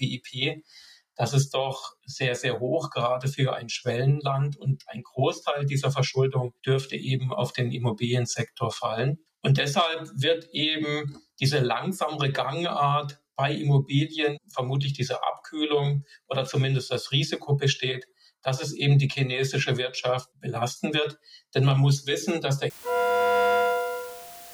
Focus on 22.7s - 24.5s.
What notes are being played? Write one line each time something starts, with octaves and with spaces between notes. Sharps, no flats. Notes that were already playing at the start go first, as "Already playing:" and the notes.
B4 F5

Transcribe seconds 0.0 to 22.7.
BIP, das ist doch sehr, sehr hoch, gerade für ein Schwellenland. Und ein Großteil dieser Verschuldung dürfte eben auf den Immobiliensektor fallen. Und deshalb wird eben diese langsamere Gangart bei Immobilien vermutlich diese Abkühlung oder zumindest das Risiko besteht, dass es eben die chinesische Wirtschaft belasten wird. Denn man muss wissen, dass der